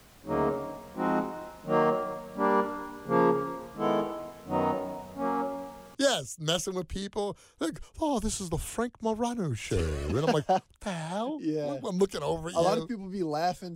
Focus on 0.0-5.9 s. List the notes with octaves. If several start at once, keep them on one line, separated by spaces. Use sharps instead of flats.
D2 C#3 F#3 A#3 D#4
F3 G#3 C4 D#4 F#4
D#3 F#3 A#3
G3 A#3 D4
C#3 F3 A#3
D#3 G#3 B3 E4 A4
F#2 D#3 F#3 B3 D#4
F#3 A#3 C#4